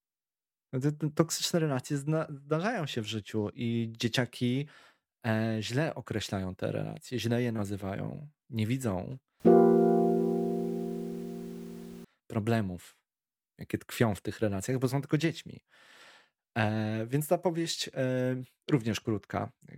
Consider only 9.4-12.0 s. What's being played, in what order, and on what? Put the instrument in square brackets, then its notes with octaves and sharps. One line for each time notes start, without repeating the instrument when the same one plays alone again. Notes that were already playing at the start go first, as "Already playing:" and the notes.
[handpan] F3 A#3 F4 G4 B4 F5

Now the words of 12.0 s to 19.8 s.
problemów, jakie tkwią w tych relacjach, bo są tylko dziećmi. E, więc ta powieść e, również krótka,